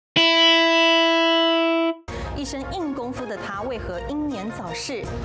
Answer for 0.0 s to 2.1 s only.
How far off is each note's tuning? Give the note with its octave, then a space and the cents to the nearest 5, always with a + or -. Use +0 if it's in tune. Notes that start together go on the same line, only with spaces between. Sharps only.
E4 +5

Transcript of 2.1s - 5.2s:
一身硬功夫的他，为何英年早逝？